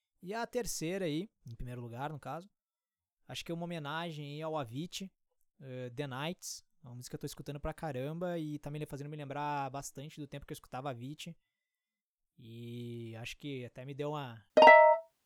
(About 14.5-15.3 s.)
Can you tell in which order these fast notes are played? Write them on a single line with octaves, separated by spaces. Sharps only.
D#5 A#5 E5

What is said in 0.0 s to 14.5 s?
E a terceira aí, em primeiro lugar, no caso, acho que é uma homenagem ao Avicii, eh, The Nights. É uma música que eu tô escutando pra caramba e tá me fazendo me lembrar bastante do tempo que eu escutava Avicii. E acho que até me deu uma.